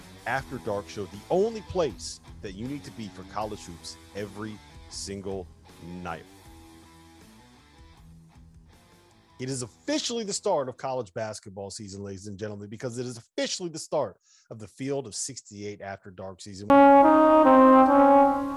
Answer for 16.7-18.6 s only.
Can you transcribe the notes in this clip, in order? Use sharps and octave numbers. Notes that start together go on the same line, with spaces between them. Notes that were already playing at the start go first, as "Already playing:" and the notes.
Already playing: C#4
D#4
C4
C#4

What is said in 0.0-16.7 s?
After Dark Show, the only place that you need to be for college hoops every single night. It is officially the start of college basketball season, ladies and gentlemen, because it is officially the start of the Field of 68 After Dark season.